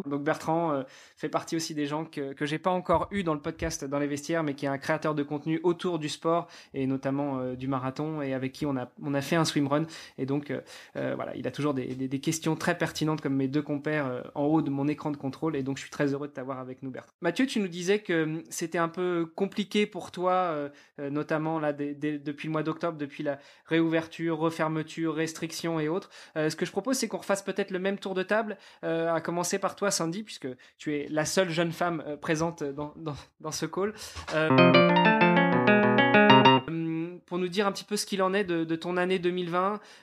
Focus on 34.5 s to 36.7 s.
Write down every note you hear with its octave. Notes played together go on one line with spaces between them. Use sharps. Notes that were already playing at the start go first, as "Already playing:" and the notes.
Already playing: C3
F3 D#5
F3 D5
D4
A#5
A3 A5
F3 A5
C#4
B2
G#3
B2
C#4
G#3
C3 A#5
C3 A#5